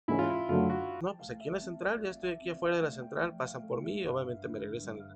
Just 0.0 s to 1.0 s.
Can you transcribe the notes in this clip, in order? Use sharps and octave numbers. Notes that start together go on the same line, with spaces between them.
G#2 E3 G#3 C#4 E4
F4
E4
F#2 D3 F#3 A3 F4
F#4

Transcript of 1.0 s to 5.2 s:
No, pues aquí en la central, ya estoy aquí afuera de la central, pasan por mí, obviamente me regresan